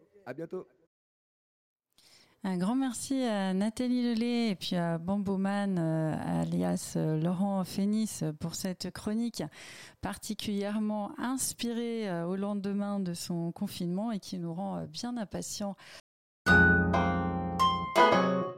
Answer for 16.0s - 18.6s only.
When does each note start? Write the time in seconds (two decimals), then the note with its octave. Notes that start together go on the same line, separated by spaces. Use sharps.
16.46 B1 F2 G#3 D#6 F#6
16.94 A#3 C4
17.60 C6
17.96 A3 B3 G#4 B4
18.12 C3 F#3 F#4 C#5 D#5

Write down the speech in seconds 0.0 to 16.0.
à bientôt. Un grand merci à Nathalie Lelay et puis à Bamboman, euh, alias euh, Laurent Fénis, pour cette chronique particulièrement inspirée euh, au lendemain de son confinement et qui nous rend bien impatients